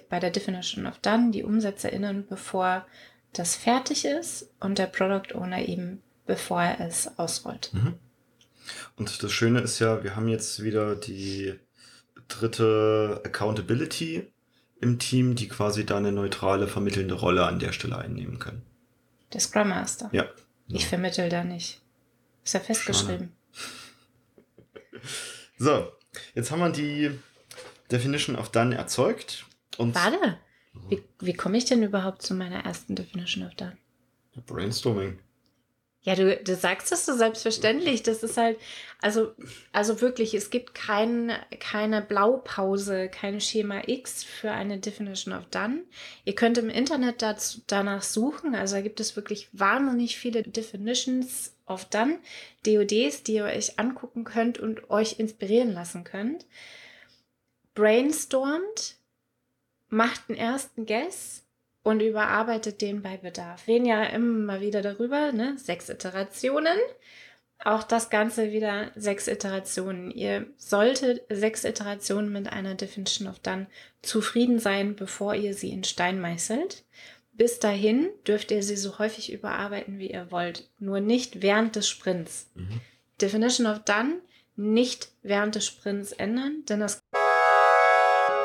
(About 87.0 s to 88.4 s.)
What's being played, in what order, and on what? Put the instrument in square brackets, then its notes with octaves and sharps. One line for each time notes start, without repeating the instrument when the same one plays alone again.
[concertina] G#4 B4 C#5 E5 F#5